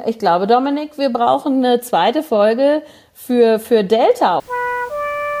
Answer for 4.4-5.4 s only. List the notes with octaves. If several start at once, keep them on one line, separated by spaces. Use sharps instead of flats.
B4
D5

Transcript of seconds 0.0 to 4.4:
ich glaube, Dominik, wir brauchen eine zweite Folge für, für Delta